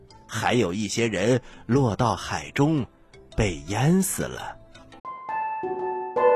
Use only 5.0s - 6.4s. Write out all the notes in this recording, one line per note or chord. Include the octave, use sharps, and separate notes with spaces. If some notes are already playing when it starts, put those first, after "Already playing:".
C6
A5
F#4
A5
B4 D5 A5 C6